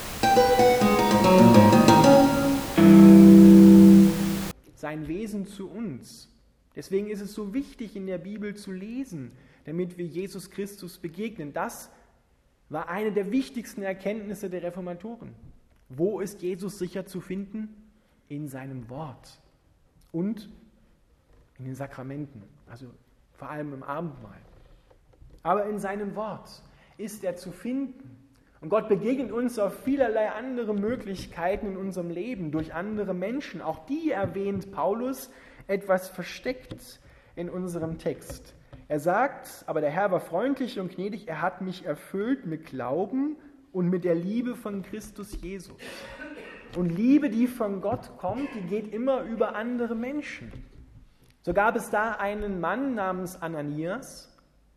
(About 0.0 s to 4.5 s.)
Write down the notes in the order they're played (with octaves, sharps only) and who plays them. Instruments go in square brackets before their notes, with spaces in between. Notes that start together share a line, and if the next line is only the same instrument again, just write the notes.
[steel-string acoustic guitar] G5
B4
F#5
G#3
D#4
G#2
F#3
A#2
G#2
D#3
D#3
C#4
[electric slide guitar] G2 E3